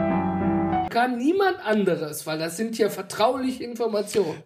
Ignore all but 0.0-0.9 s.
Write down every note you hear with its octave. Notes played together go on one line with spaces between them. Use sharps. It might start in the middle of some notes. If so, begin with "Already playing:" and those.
Already playing: F#2 E3 G3 E5 G5
F#2
E3 G3
F#5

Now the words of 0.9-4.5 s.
kann, niemand anderes, weil das sind ja vertrauliche Informationen.